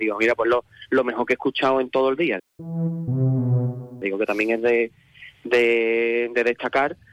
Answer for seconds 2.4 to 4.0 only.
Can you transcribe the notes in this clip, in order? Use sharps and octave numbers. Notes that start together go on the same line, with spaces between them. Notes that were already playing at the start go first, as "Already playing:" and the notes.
E3
B2
C3
B2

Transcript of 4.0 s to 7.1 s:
Digo que también es de, de destacar